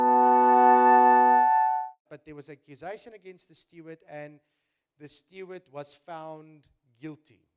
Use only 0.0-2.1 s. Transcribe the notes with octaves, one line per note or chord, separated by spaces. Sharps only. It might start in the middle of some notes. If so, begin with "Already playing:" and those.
Already playing: B3 F#4 F#5 A5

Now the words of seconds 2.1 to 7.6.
But there was accusation against the steward, and the steward was found guilty.